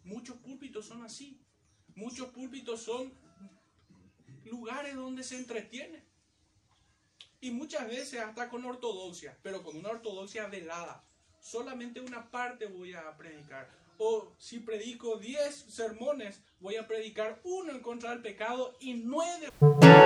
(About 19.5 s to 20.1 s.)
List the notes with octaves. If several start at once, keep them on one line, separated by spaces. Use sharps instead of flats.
D3
D3 E3 F#3 C#4 F#4 A4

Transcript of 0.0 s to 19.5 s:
Muchos púlpitos son así. Muchos púlpitos son lugares donde se entretiene. Y muchas veces hasta con ortodoxia, pero con una ortodoxia velada. Solamente una parte voy a predicar o si predico 10 sermones, voy a predicar uno en contra del pecado y nueve